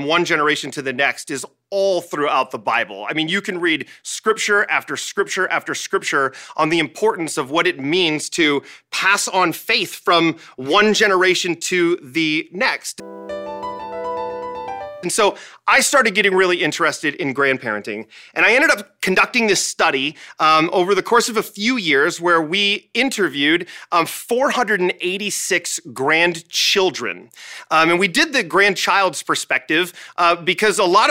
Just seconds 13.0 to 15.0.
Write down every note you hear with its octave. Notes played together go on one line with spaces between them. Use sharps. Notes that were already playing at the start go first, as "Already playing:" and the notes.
Already playing: G3 E4 B4
D5
A5
B5
G3 E4 B4 A5
E5
B5
A5
A5
B5
A5
G5
D5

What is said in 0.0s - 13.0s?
one generation to the next is all throughout the Bible. I mean, you can read scripture after scripture after scripture on the importance of what it means to pass on faith from one generation to the next.